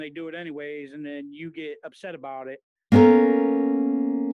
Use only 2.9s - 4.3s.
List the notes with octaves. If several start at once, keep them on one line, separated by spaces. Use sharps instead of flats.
A#3 B3 C#4 A4 A#4